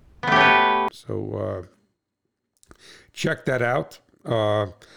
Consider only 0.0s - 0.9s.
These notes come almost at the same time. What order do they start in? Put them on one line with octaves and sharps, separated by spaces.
B3 A3 G4 C#5 B4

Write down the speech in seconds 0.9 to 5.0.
So. Uh, check that out. Uh,